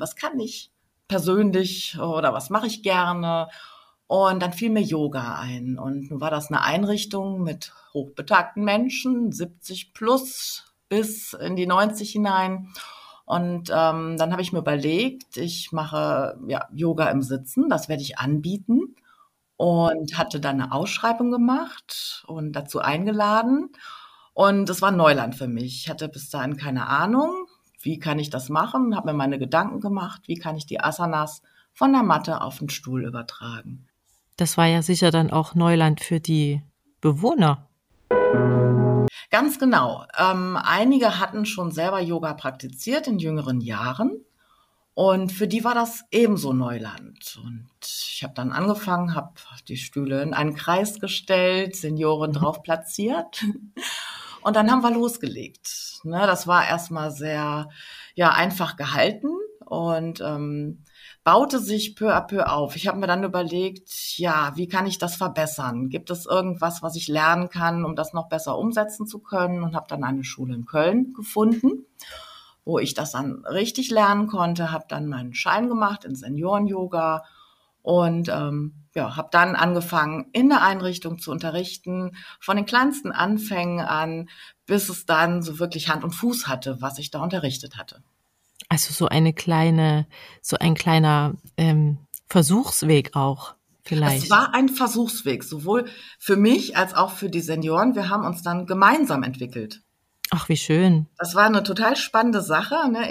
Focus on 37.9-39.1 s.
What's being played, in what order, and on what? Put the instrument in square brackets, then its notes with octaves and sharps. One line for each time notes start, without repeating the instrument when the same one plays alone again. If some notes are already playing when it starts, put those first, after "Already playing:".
[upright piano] G#3 B4
B2
B2
G#3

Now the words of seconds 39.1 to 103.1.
Ganz genau. Ähm, einige hatten schon selber Yoga praktiziert in jüngeren Jahren und für die war das ebenso Neuland. Und ich habe dann angefangen, habe die Stühle in einen Kreis gestellt, Senioren drauf platziert. Und dann haben wir losgelegt. Ne, das war erstmal sehr ja, einfach gehalten und ähm, baute sich peu à peu auf. Ich habe mir dann überlegt, ja, wie kann ich das verbessern? Gibt es irgendwas, was ich lernen kann, um das noch besser umsetzen zu können? Und habe dann eine Schule in Köln gefunden wo ich das dann richtig lernen konnte, habe dann meinen Schein gemacht in Senioren-Yoga und ähm, ja, habe dann angefangen, in der Einrichtung zu unterrichten, von den kleinsten Anfängen an, bis es dann so wirklich Hand und Fuß hatte, was ich da unterrichtet hatte. Also so eine kleine, so ein kleiner ähm, Versuchsweg auch vielleicht. Es war ein Versuchsweg, sowohl für mich als auch für die Senioren. Wir haben uns dann gemeinsam entwickelt. Ach, wie schön. Das war eine total spannende Sache, ne?